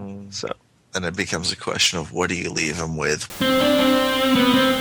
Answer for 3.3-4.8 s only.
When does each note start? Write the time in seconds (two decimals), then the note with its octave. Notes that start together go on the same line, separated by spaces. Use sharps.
3.41 C4
3.60 D4
3.78 C4
4.35 B3
4.54 C4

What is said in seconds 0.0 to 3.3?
Mm. So And it becomes a question of what do you leave him with?